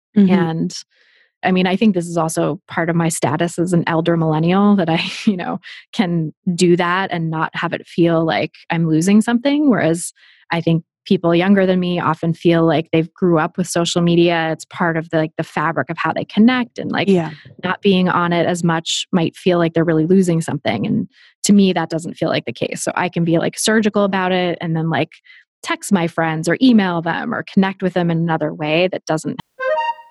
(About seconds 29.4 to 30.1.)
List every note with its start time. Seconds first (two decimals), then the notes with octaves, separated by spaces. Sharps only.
29.60 C5
29.68 D#5
29.76 A#5